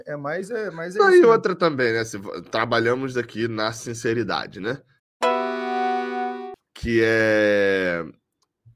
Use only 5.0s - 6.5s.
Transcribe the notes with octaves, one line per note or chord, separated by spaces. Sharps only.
B3 F#4 G4 B4 E5